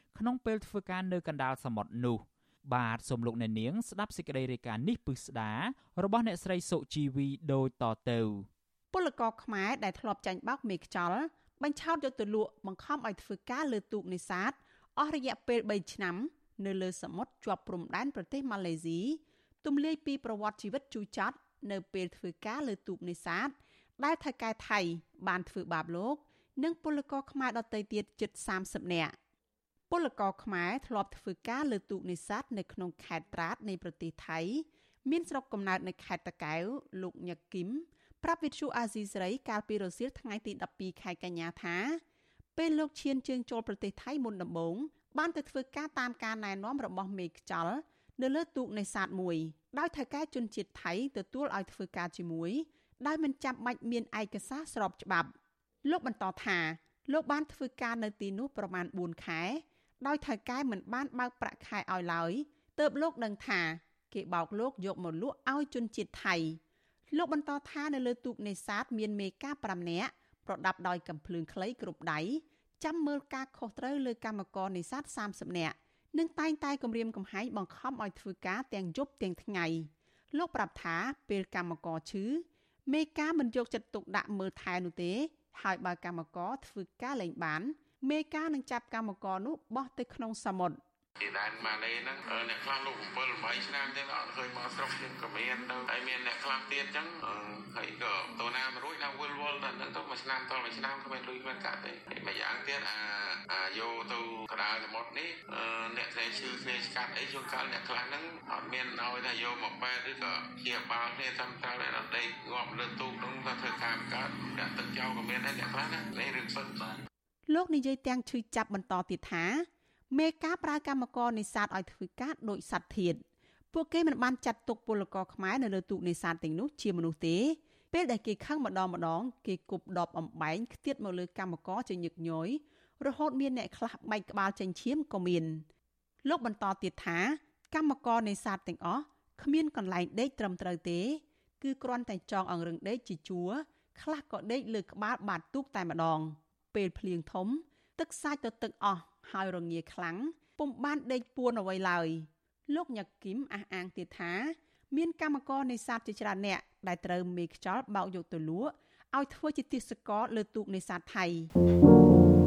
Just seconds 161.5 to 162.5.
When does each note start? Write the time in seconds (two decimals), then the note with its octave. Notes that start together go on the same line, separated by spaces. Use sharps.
161.55 F2
161.82 D3 F#3 A#3
162.09 F2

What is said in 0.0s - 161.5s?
ក្នុងពេលធ្វើការនៅកណ្ដាលសមុទ្រនោះបាទសូមលោកអ្នកនាងស្ដាប់សេចក្តីរាយការណ៍នេះពឹស្ដារបស់អ្នកស្រីសុជីវីដូចតទៅពលករខ្មែរដែលធ្លាប់ចាញ់បោកមេខ្យល់បញ្ឆោតយកទៅលក់បង្ខំឲ្យធ្វើការលើទូកនេសាទ អស់រយៈពេល3ឆ្នាំ នៅលើសមុទ្រជាប់ព្រំដែនប្រទេសម៉ាឡេស៊ីទម្លាយពីប្រវត្តិជីវិតជូរចត់នៅពេលធ្វើការលើទូកនេសាទដែលថៅកែថៃបានធ្វើបាបលោកនិងពលករខ្មែរដទៃទៀតជិត 30នាក់ ពលករខ្មែរធ្លាប់ធ្វើការលើទូកនេសាទនៅក្នុងខេត្តត្រាតនៃប្រទេសថៃមានស្រុកកំណើតនៅខេត្តតាកែវលោកញឹកគឹម ប្រាប់វិទ្យុអាស៊ីសេរីកាលពីរសៀលថ្ងៃទី12ខែកញ្ញាថា ពេលលោកឈានជើងចូលប្រទេសថៃមុនដំបូងបានទៅធ្វើការតាមការណែនាំរបស់មេខ្ចលនៅលើទូកនេសាទមួយដោយថៅកែជនជាតិថៃទទួលឲ្យធ្វើការជាមួយដោយមិនចាំបាច់មានឯកសារស្របច្បាប់លោកបន្តថា លោកបានធ្វើការនៅទីនោះប្រមាណ4ខែ ដោយថៅកែមិនបានបើកប្រាក់ខែឲ្យឡើយទើបលោកដឹងថាគេបោកលោកយកមកលក់ឲ្យជនជាតិថៃ លោកបន្តថានៅលើទូកនេសាទមានមេការ5នាក់ ប្រដាប់ដោយកំភ្លើងខ្លីគ្រប់ដៃ ចាំមើលការខុសត្រូវលើកម្មករនេសាទ30នាក់ និងតែងតែគម្រាមកំហែងបង្ខំឲ្យធ្វើការទាំងយប់ទាំងថ្ងៃលោកប្រាប់ថាពេលកម្មករឈឺមេការមិនយកចិត្តទុកដាក់មើលថែនោះទេហើយបើកម្មករធ្វើការលែងបានមេការនឹងចាប់កម្មករនោះបោះទៅក្នុងសមុទ្រ ពីដែនម៉ាឡេហ្នឹងអ្នកខ្លះលោក7 8ឆ្នាំទៀតអត់ឃើញមកស្រុកយើងក៏មានទៅហើយមានអ្នកខ្លះទៀតអញ្ចឹង ហើយក៏តូណាមួយរួចដល់វិលវល់ដល់ហ្នឹងទៅមួយឆ្នាំតមួយឆ្នាំគ្មានលុយមានកាត់ទេហើយមួយយ៉ាងទៀតអាអាយកទៅកដាលសមុទ្រនេះអ្នកស្រីឈឺគ្នាស្កាត់អីជួនកាលអ្នកខ្លះហ្នឹងអត់មានឲ្យថាយកមកបែឬក៏ជាបាលគ្នាតាមតើដល់ដេកងាប់លើទូកហ្នឹងថាធ្វើការកើតអ្នកទឹកចោលក៏មានដែរអ្នកខ្លះណានេះរឿងពិតបាទលោកនិយាយទាំងឈឺចាប់បន្តទៀតថាមេការប្រើកម្មករនេសាទឲ្យធ្វើការដូចសត្វធាតពួកគេមិនបានចាត់ទុកពលករខ្មែរនៅលើទូកនេសាទទាំងនោះជាមនុស្សទេពេលដែលគេខឹងម្ដងម្ដងគេគប់ដបអំបែងខ្ទាតមកលើកម្មករជាញឹកញយរហូតមានអ្នកខ្លះបែកក្បាលចេញឈាមក៏មានលោកបន្តទៀតថាកម្មករនេសាទទាំងអស់គ្មានកន្លែងដេកត្រឹមត្រូវទេគឺគ្រាន់តែចងអង្រឹងដេកជាជួរខ្លះក៏ដេកលើក្បាលបាតទូកតែម្ដងពេលភ្លៀងធំទឹកសាច់ទៅទឹកអស់ហើយរងាខ្លាំងពុំបានដេកពួនអ្វីឡើយលោកញ៉ាគីមអះអាងទៀតថាមានកម្មករនេសាទជាច្រើនអ្នកដែលត្រូវមេខ្យល់បោកយកទៅលក់ឲ្យធ្វើជាទេសកលលើទូកនេសាទថៃ